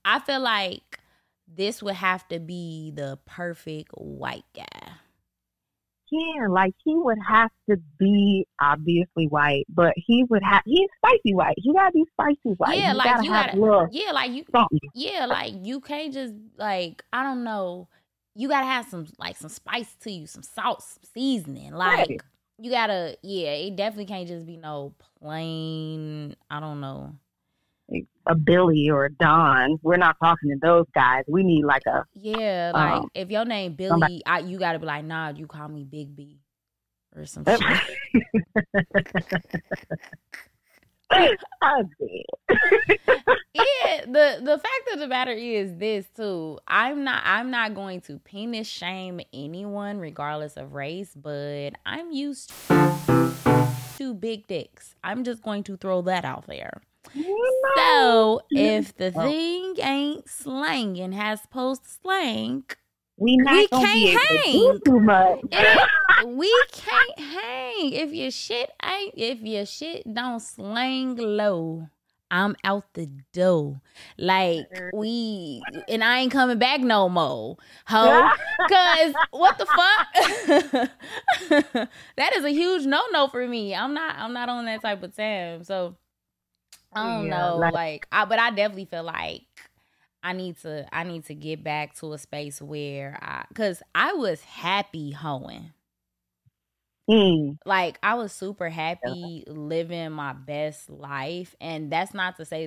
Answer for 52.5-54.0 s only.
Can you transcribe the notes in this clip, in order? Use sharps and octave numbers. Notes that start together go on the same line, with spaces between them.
D3 F3
C3 E3
B2 D3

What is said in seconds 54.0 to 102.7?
to big dicks. I'm just going to throw that out there. So if the thing ain't slanging has post slang, we not we can't hang. too much. we can't hang. If your shit ain't if your shit don't slang low, I'm out the door. Like we and I ain't coming back no more. Ho. Cause what the fuck? that is a huge no no for me. I'm not I'm not on that type of time. So I don't Yeah, know. like- Like I but I definitely feel like I need to I need to get back to a space where I cuz I was happy hoeing. Mm, Like I was super happy living my best life and that's not to say